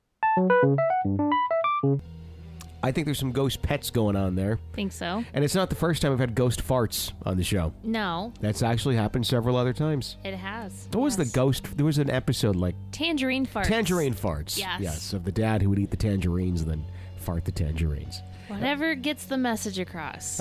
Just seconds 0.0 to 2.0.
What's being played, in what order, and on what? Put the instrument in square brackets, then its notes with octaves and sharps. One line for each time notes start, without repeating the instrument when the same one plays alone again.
[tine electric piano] A5
F#3
B4
C#3
E5
F#5
G2
D4
B5
E5
D6
C#3